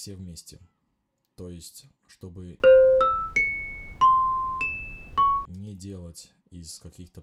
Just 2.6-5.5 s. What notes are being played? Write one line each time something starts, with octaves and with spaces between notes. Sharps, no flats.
C5
E6
C#7
C6
E7
C#6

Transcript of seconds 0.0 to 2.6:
все вместе. То есть, чтобы